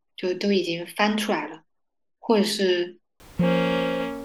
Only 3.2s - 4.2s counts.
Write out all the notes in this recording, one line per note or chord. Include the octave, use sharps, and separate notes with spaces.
F3 A#3 C#4 C5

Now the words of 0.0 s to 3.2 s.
就都已经翻出来了，或者是